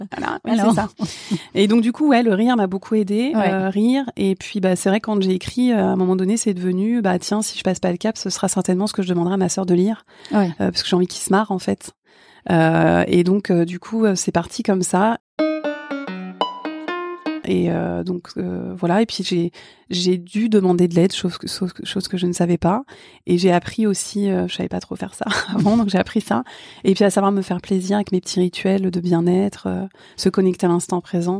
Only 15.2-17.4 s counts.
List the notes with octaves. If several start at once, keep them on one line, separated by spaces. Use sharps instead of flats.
D#4
D4
C#4
F#3
B5
D#4
F4
D#4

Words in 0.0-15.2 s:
voilà, c'est ça. Et donc du coup, ouais, le rire m'a beaucoup aidé, euh, rire. Et puis, bah, c'est vrai quand j'ai écrit, euh, à un moment donné, c'est devenu, bah tiens, si je passe pas le cap, ce sera certainement ce que je demanderai à ma sœur de lire, euh, parce que j'ai envie qu'il se marre en fait. Euh, et donc euh, du coup euh, c'est parti comme ça.